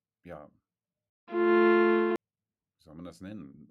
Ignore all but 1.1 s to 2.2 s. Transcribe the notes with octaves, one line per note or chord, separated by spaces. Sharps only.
A3 F4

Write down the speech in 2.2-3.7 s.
wie soll man das nennen?